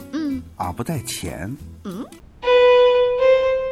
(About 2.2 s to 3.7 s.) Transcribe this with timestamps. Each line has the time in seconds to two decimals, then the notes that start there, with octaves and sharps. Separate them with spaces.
2.43 B4
3.19 C5